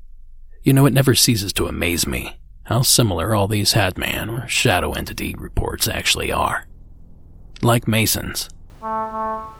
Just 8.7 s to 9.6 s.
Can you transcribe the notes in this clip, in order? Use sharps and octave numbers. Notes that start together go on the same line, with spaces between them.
A3
A3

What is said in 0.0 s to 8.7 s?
You know, it never ceases to amaze me how similar all these Hatman or shadow entity reports actually are. Like Mason's,